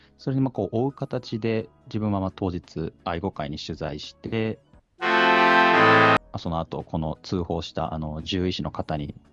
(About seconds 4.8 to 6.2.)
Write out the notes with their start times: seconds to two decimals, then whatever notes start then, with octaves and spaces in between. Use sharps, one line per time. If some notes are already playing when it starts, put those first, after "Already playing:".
5.01 F3 A3 C4 F#4
5.36 G4
5.71 A2 E3 G#3 C4 A4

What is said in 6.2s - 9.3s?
その後この通報したあの獣医師の方に